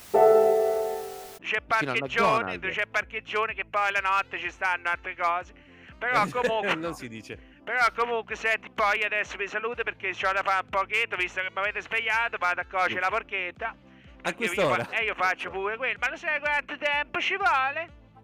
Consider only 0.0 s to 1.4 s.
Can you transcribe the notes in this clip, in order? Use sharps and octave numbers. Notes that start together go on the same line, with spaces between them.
G4 A4 C5 E5 F#5